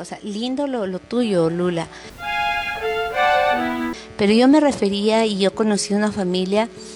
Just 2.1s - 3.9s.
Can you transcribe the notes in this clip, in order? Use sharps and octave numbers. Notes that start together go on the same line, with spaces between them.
F5 G#5
A4 F5
C5 D5 F#5 G5 A5
B3 E4